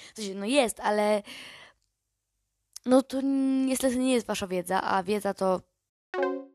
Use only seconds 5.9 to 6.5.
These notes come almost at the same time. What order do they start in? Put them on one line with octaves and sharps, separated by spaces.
F#4 C#4 C5